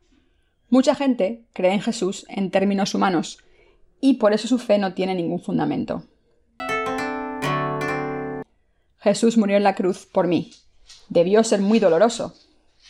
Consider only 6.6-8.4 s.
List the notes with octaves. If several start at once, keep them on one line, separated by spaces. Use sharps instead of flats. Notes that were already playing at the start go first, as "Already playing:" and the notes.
Already playing: C4 E5 F#5
A4
C4
D4
D3 F#3 A3
D4
C4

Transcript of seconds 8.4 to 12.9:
Jesús murió en la cruz por mí. Debió ser muy doloroso.